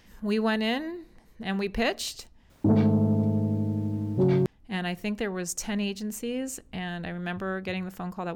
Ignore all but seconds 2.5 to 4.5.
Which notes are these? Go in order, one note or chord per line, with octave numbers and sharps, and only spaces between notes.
G#2 D#3 A3
C#3 F#3 C#4 F#4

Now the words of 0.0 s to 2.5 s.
We went in and we pitched,